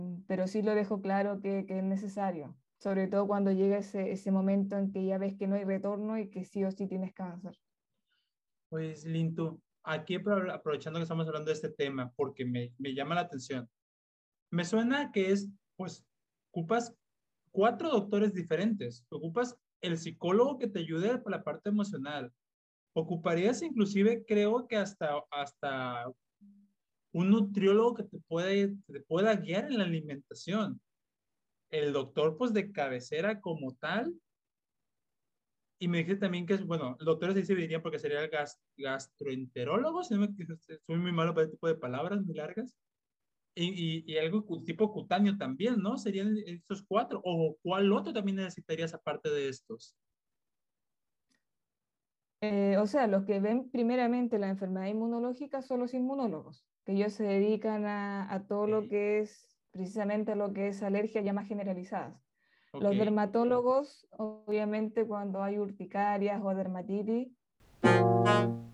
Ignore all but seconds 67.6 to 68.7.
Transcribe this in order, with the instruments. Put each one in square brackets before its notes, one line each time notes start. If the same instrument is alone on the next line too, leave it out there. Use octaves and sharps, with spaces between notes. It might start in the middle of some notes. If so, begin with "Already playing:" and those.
[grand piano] A#2 F#3 A#3 F4 [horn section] F3
[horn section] G#3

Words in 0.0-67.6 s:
pero sí lo dejo claro que, que, es necesario, sobre todo cuando llega ese, ese momento en que ya ves que no hay retorno y que sí o sí tienes que avanzar. Pues, Lintu, aquí aprovechando que estamos hablando de este tema, porque me, me llama la atención, me suena que es, pues, ocupas cuatro doctores diferentes. Ocupas el psicólogo que te ayude para la parte emocional. Ocuparías inclusive, creo que hasta, hasta un nutriólogo que te, puede, te pueda guiar en la alimentación. El doctor, pues, de cabecera como tal. Y me dijiste también que es, bueno, el doctor se diría porque sería el gas, gastroenterólogo, si no me, soy muy malo para este tipo de palabras muy largas y, y, y, algo tipo cutáneo también, ¿no? Serían estos cuatro. ¿O cuál otro también necesitarías aparte de estos? Eh, o sea, los que ven primeramente la enfermedad inmunológica son los inmunólogos, que ellos se dedican a, a todo okay. lo que es, precisamente a lo que es alergia ya más generalizadas. Okay. Los dermatólogos, obviamente, cuando hay urticarias o dermatitis,